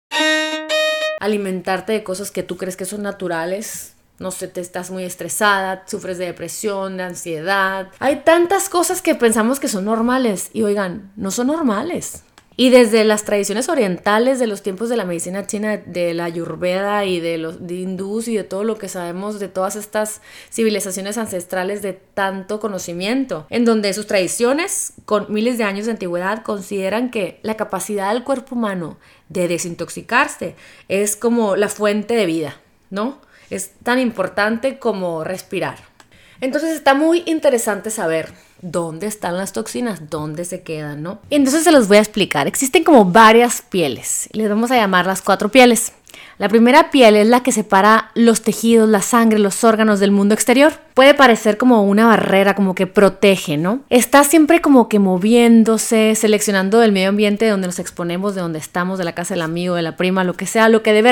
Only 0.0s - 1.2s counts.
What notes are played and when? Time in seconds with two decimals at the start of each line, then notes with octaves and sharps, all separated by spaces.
0.12 D#4 A#5
0.69 D#5